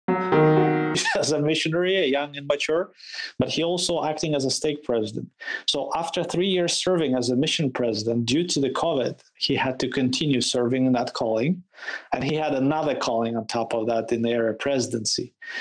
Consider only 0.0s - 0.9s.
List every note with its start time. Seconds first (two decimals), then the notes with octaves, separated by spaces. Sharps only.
0.08 F#3
0.32 D#3
0.57 F#4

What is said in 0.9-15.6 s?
as a missionary, a young and mature, but he also acting as a stake president. So after three years serving as a mission president, due to the COVID, he had to continue serving in that calling, and he had another calling on top of that in the area presidency.